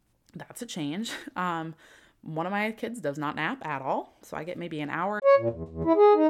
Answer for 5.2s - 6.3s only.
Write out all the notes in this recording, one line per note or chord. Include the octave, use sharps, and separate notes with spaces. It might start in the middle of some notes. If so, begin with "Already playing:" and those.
C#5
A#2
E2
E2
E4
G#4
D#4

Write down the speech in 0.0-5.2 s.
that's a change. Um, one of my kids does not nap at all, so I get maybe an hour